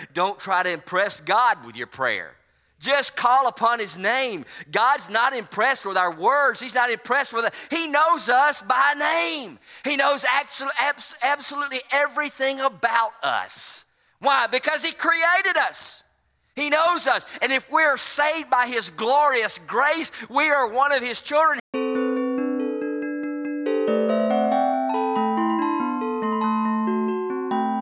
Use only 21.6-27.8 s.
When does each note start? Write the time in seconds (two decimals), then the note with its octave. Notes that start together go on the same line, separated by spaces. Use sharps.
21.74 C4 A4 C5
21.95 C4 B4
22.16 C4 B4
22.38 D4
22.60 A4
22.82 D4
23.02 D4
23.24 D4
23.45 D4
23.66 G4 A4 C5
23.87 A3 B4 D5
24.09 A3 C5 E5
24.20 E5
24.30 C4 D5 F#5
24.51 C4 E5 G5
24.73 C4
24.89 A5
24.94 A4 G5 B5
25.16 A3 G5 B5
25.37 E4 C6
25.50 B5
25.59 D4 A5 C6
25.80 B3
26.01 A4
26.22 A3 C6
26.32 B5
26.41 A3 A5 C6
26.65 A3
26.87 F#4
27.08 F#4
27.30 C4
27.51 A3 G5 B5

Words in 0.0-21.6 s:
Don't try to impress God with your prayer. Just call upon his name. God's not impressed with our words. He's not impressed with it. He knows us by name. He knows absolutely everything about us. Why? Because he created us. He knows us. And if we're saved by his glorious grace, we are one of his children.